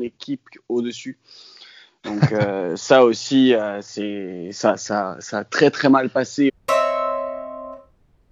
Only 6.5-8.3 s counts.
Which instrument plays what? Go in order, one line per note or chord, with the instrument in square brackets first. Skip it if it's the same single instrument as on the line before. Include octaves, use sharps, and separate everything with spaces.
[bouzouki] C4 C#5 D#5 E5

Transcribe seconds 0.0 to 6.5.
équipe au-dessus. Donc euh, ça aussi, euh, c'est ça, ça, ça a très très mal passé